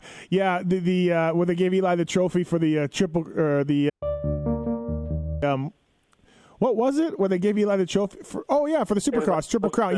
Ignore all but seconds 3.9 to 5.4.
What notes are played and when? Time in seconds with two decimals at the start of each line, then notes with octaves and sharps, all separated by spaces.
4.02 D2 D5
4.24 D2
4.46 A#3
4.67 A#3
4.88 D#2
5.10 D#2